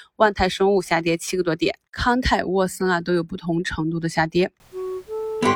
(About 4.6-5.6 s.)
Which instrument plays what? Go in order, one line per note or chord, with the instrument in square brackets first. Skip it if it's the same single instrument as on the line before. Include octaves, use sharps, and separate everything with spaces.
[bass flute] F#4
A4
[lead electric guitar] G2 B3 [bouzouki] D3 E4 G4 [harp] G#4 C#5 C6